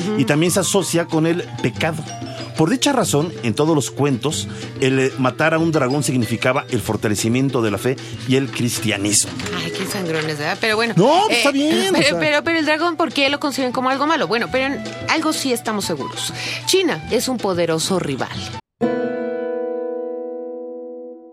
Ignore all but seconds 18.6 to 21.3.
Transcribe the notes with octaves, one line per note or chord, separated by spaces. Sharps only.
A#3 B3 E4